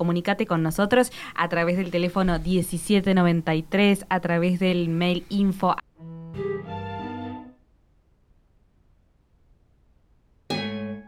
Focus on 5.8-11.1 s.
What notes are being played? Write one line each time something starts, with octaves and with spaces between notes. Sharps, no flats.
E3
G#2 C#3 G3 G4 G#4
A1 G2 A#4 F5 A5
G2 B3 D4 D#4
G#2 A3 C#4 D#4 C#5 G#5